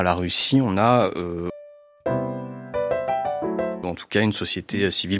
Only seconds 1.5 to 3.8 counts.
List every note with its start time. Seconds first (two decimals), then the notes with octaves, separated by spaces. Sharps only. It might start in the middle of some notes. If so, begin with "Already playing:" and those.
Already playing: D5
2.06 C3 G3 B3 E4 C5 E5
2.74 B4 D5
2.91 C5 E5
3.08 E5 G5
3.25 D5 F#5
3.42 F#3 A3 E4
3.59 C5 E5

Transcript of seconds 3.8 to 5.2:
en tout cas une société civile